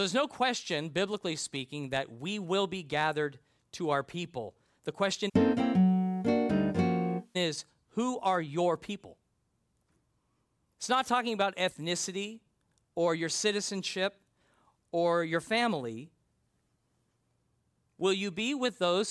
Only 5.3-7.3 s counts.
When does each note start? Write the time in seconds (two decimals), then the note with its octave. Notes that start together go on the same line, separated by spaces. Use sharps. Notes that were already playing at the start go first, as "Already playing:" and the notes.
5.35 A#3 C4 C#4 D#4 A4
5.57 A#3 C4 E4 C#5 G5
5.75 F#3
6.24 A#3 D4 F#4
6.49 D2 G3 A3 D#4
6.74 F3 A#3 B3 C#4 F#4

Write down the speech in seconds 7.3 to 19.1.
is, who are your people? It's not talking about ethnicity or your citizenship or your family. Will you be with those